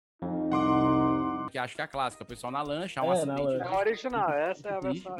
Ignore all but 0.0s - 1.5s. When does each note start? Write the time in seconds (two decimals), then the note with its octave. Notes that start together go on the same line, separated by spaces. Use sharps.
0.22 F2 D#4
0.52 C2 F#5 C6 D6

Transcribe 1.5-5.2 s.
Que acho que é a clássica. O pessoal na lancha, um É, acidente. lancha. É a original, essa é a versão.